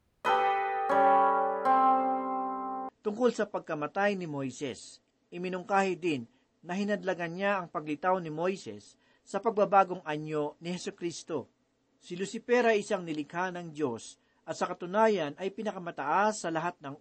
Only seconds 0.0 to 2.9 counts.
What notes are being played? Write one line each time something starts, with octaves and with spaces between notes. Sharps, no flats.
G4 A4 B4 D#5
G3 C#4
C4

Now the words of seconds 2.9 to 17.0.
tungkol sa pagkamatay ni Moises. Iminungkahi din na hinadlagan niya ang paglitaw ni Moises sa pagbabagong anyo ni Heso Kristo. Si Lucifer ay isang nilikha ng Diyos at sa katunayan ay pinakamataas sa lahat ng